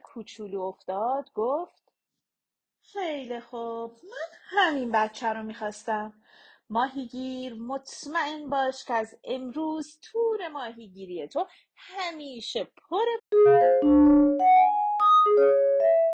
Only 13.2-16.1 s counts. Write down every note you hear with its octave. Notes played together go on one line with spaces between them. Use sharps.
G#4
F5
C5
D4
C#5
F#5
G#5
D#6
G#4
C#5
E5